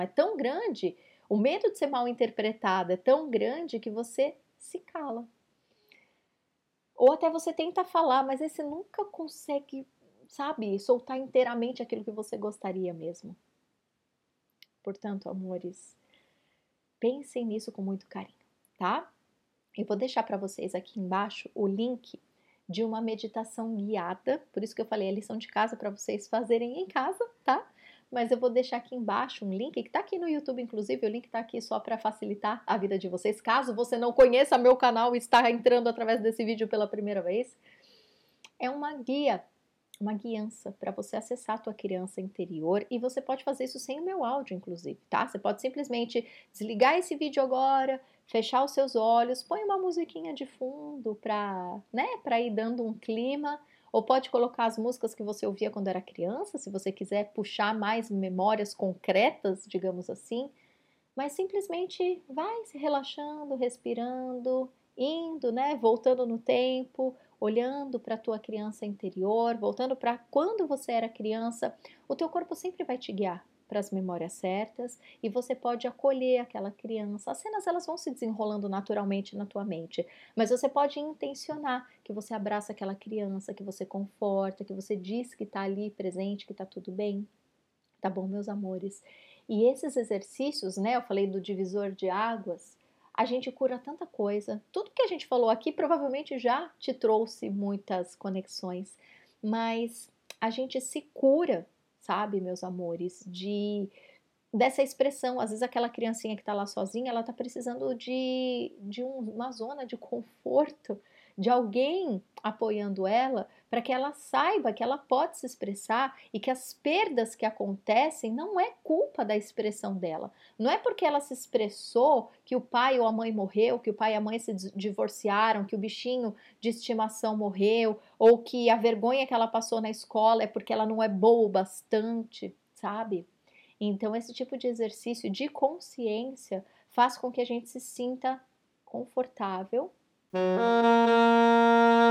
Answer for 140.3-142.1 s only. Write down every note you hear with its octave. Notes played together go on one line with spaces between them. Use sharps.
F#3
A#3
A#3
A#3